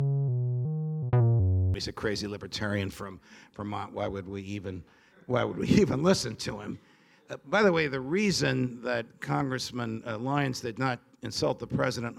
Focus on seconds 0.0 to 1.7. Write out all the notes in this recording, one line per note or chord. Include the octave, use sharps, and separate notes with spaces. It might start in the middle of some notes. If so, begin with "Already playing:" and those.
Already playing: C#3
B2
D#3
B2
B2
A#2
F#2